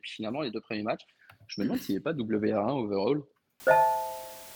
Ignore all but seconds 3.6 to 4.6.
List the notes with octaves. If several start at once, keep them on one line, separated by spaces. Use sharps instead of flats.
C5 D#5 E5 A5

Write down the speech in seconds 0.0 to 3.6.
Et puis finalement, les deux premiers matchs, je me demande s'il n'y a pas WR1 overall.